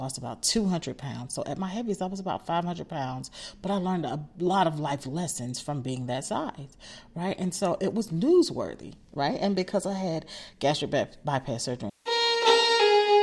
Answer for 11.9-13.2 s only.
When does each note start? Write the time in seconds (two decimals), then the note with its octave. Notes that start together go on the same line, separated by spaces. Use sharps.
12.08 A#4
12.44 A#4
12.80 G#4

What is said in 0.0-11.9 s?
lost about 200 pounds. So at my heaviest, I was about 500 pounds, but I learned a lot of life lessons from being that size, right? And so it was newsworthy, right? And because I had gastric bypass surgery